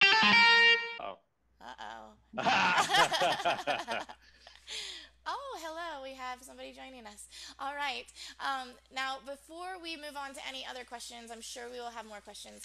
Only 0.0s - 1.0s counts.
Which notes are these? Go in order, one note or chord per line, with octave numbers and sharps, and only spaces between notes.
G4
A4
G#3
A#4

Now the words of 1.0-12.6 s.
oh. Uh oh. Oh, hello. We have somebody joining us. All right. Um, now, before we move on to any other questions, I'm sure we will have more questions